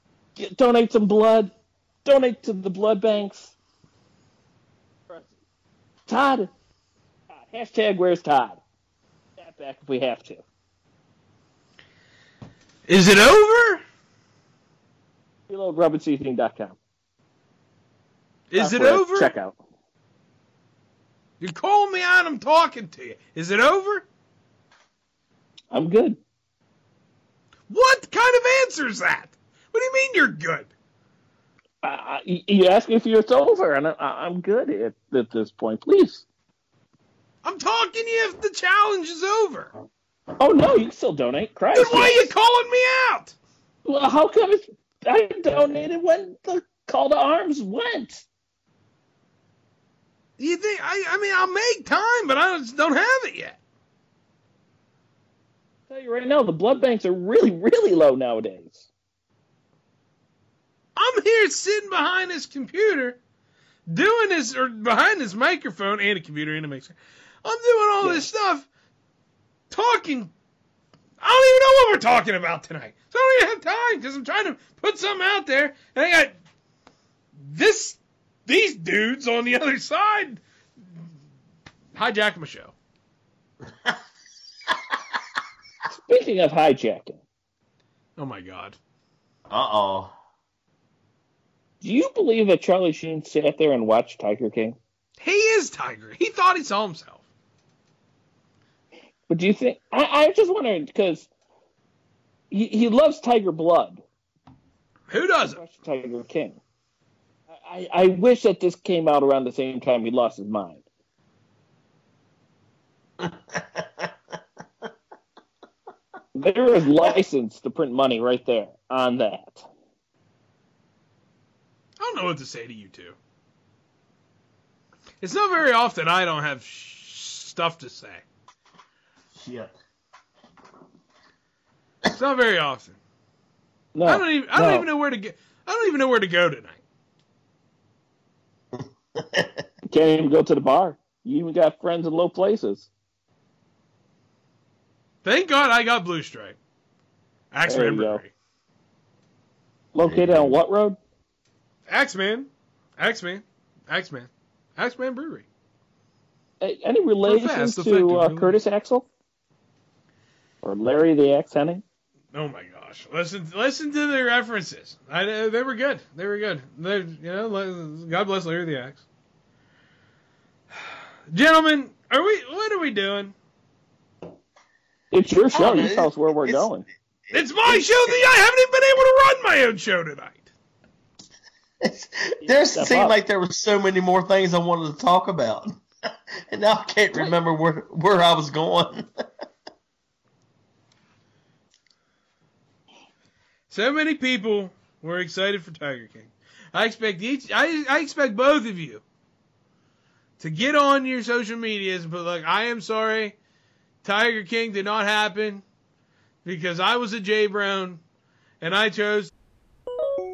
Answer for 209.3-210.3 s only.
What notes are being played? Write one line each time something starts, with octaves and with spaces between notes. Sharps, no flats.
B4
D#5
C#5
F#4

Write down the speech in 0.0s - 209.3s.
get, donate some blood, donate to the blood banks. Todd, Todd hashtag Where's Todd? That back if we have to. Is it over? ReloadRubandSeasoning.com. Is it over? Check out. You're calling me out. I'm talking to you. Is it over? I'm good. What kind of answer is that? What do you mean you're good? I, you ask me if it's over, and I, I'm good at, at this point. Please. I'm talking to you if the challenge is over. Oh no, you can still donate. Christ. Then why are you calling me out? Well, how come it's, I donated when the call to arms went? You think I? I mean, I'll make time, but I just don't have it yet. I'll tell you right now, the blood banks are really, really low nowadays. I'm here sitting behind this computer, doing this, or behind this microphone and a computer and a mixer. I'm doing all Yeah. this stuff, talking. I don't even know what we're talking about tonight. So I don't even have time because I'm trying to put something out there, and I got this, these dudes on the other side hijacking my show. Speaking of hijacking, Oh my god. Uh oh. do you believe that Charlie Sheen sat there and watched Tiger King? He is Tiger. He thought he saw himself. But do you think? I, I just wondering because he, he loves Tiger Blood. Who doesn't? Tiger King. I, I wish that this came out around the same time he lost his mind. There is license to print money right there on that. I don't know what to say to you two. It's not very often I don't have sh- stuff to say. Shit. It's not very often. No, I don't even I don't even know where to go. I don't even know where to go tonight. You can't even go to the bar. You even got friends in low places. Thank God I got Blue Stripe. There Axeman you go. Brewery. Located on what road? Axeman. Axeman. Axeman. Axeman Brewery. Hey, any relation fast, to uh. Curtis Axel or Larry the Axe Henning? Oh my gosh! Listen, listen to the references. I, uh, they were good. They were good. They, you know, God bless Larry the Axe. Gentlemen, are we? What are we doing? It's your show. Oh, You tell us where we're it's- going. It's my show. The I haven't even been able to run my own show tonight. There seemed up. like there were so many more things I wanted to talk about, and now I can't remember where where I was going. So many people were excited for Tiger King. I expect each. I, I expect both of you to get on your social medias and put like, "I am sorry, Tiger King did not happen because I was a J Brown and I chose